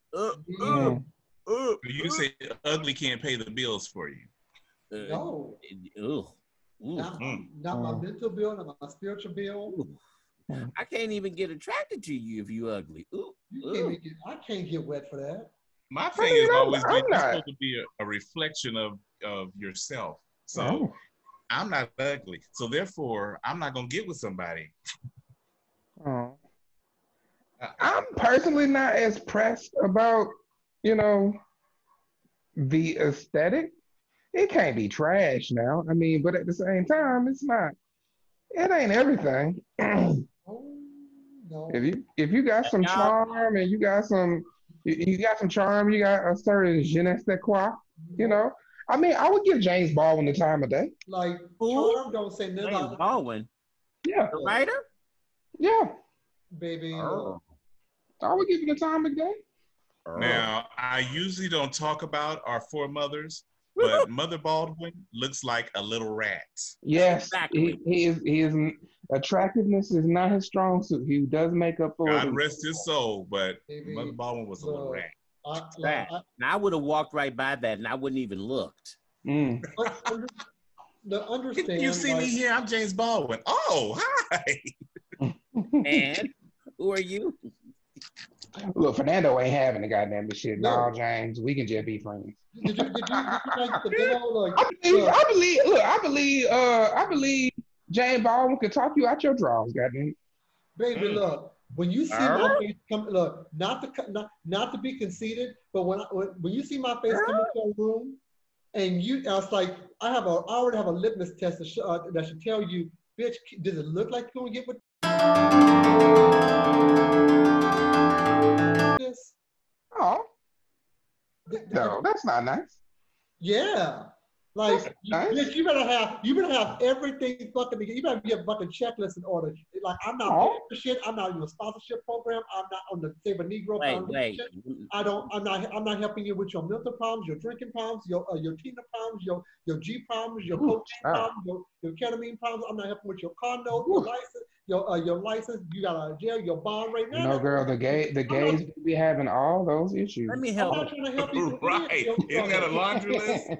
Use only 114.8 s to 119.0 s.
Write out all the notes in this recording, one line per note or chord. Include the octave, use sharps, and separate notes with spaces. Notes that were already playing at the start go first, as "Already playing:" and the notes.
F3 E4
F3 D4
G2 D4
G2 C4
C4
F3 A#3
F3 A3
D3 A#3
E2 C4
E2 E4
C4
F3 D4
D3
A#3
E2
E4
D3 D4
F2 E4
F2 F4
F3 G4
D3 G4
G4
F2 F4
E3 D4
E3
C4
A2
A2
E3
E3 D4